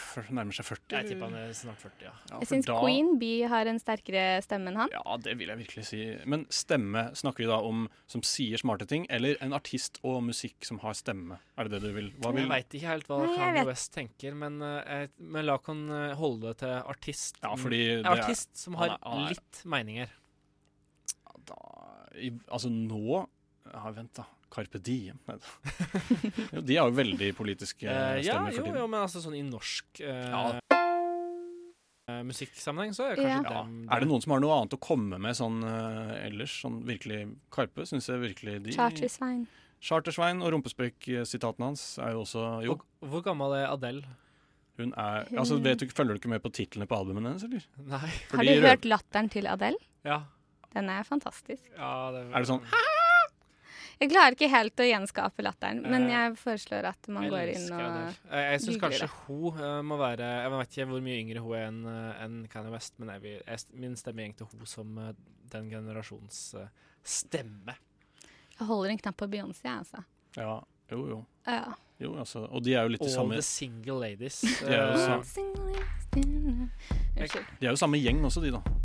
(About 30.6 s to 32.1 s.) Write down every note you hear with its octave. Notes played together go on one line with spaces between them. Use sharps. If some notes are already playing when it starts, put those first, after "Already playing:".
F4 F5 A5